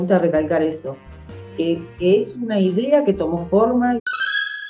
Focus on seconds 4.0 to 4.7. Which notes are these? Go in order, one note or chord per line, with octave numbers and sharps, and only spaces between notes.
F#6
E6
G6
G#6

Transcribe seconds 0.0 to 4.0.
gusta recalcar eso que, es una idea que tomó forma,